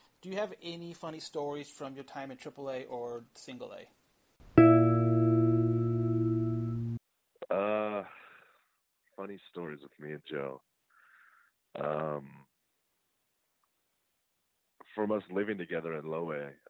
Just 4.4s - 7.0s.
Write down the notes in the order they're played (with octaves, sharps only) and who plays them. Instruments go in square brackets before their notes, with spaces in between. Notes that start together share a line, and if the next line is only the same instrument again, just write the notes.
[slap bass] A#2 [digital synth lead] E4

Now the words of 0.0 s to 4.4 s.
Do you have any funny stories from your time in AAA or Single A?"